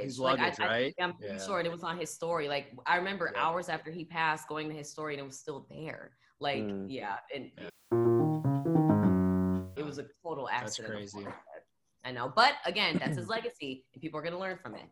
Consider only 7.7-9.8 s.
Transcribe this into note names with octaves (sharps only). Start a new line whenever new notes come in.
A#2
A#2
D#3
C#3
E3
D#3
G#2
F#2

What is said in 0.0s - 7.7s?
His luggage, I, I, right? I'm pretty Yeah. sure it was on his story. Like I remember Yeah. hours after he passed, going to his story, and it was still there. Like Mm. yeah, and Yeah.